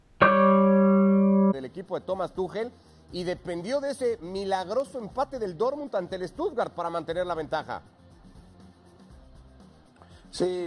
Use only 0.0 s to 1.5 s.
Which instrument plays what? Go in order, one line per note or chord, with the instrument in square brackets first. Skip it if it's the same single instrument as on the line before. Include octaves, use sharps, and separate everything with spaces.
[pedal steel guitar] G3 C#5 C#6 D6 G6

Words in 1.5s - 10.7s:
del equipo de Thomas Tuchel y dependió de ese milagroso empate del Dortmund ante el Stuttgart para mantener la ventaja. Sí,